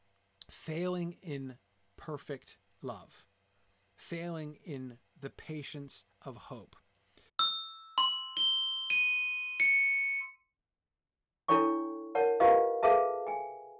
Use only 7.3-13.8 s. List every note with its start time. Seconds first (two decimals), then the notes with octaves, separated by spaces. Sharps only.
7.39 E6
7.98 C6
8.37 G7
8.90 D#7
9.60 C#7
11.48 D4 E4 A4 C#5 G5 C#6
12.15 A#4 C#5 F#5 A5
12.40 F4 G4 A#4 B4 D#5 F5
12.83 G#4 A4 B4 E5 F5 A5
13.27 G5 G#5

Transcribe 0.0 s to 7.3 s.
Failing in perfect love, failing in the patience of hope.